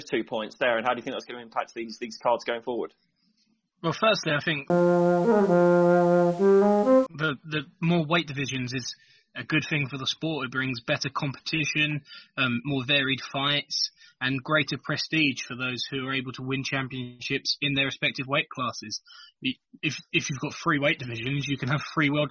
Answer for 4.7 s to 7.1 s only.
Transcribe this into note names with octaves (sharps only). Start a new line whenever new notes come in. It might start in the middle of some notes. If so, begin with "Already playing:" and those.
Already playing: F3
A#3
G#3
G3
F3
G3
G#3
C4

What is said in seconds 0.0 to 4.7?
two points there, and how do you think that's going to impact these these cards going forward? Well, firstly, I think